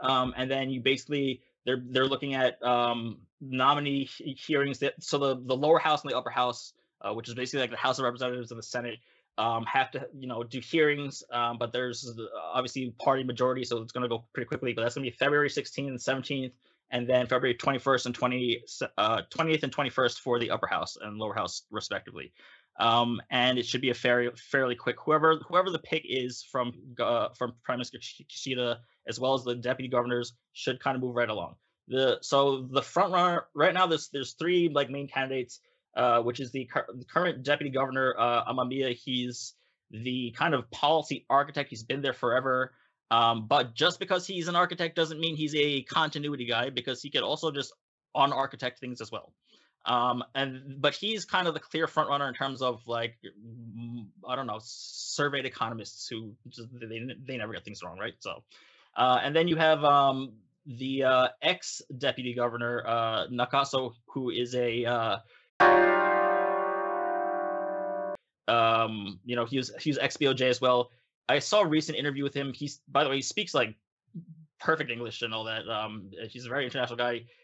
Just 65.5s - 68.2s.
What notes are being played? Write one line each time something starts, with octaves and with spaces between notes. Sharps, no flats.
F#3 G3 D#4 F4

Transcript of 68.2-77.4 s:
um, you know he was he was ex BOJ as well. I saw a recent interview with him. He's by the way he speaks like perfect English and all that. Um, he's a very international guy.